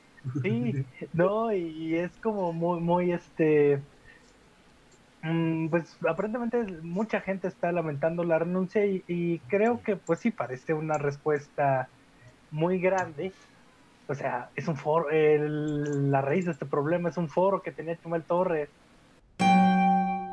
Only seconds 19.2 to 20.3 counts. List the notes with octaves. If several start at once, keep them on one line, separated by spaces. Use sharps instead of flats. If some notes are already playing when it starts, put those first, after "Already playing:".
F#3 G5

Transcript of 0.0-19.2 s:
Sí, no, y es como muy, muy este. mm, Pues aparentemente mucha gente está lamentando la renuncia y, y creo que, pues sí, parece una respuesta muy grande. O sea, es un foro, el- la raíz de este problema es un foro que tenía Chumel Torres.